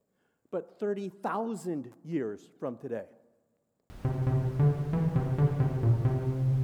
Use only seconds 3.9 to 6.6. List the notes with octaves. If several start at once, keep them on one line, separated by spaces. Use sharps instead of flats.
C3
C3
D3
E3
C3
D3
C3
A#2
C3